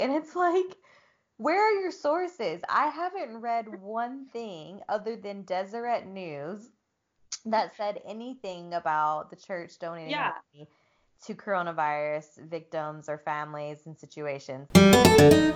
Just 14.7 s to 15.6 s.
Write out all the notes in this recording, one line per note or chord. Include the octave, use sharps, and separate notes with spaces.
G3
B3
A4
D3
D#4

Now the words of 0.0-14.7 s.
And it's like, where are your sources? I haven't read one thing other than Deseret News that said anything about the church donating Yeah. money to coronavirus victims or families and situations.